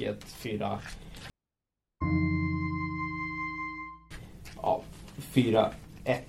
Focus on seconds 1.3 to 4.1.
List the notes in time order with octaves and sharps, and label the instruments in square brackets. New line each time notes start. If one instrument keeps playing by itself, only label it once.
[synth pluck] A#1 C#3 E3 [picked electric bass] F2 [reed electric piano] D#4 [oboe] C6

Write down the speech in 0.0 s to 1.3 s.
ett 4...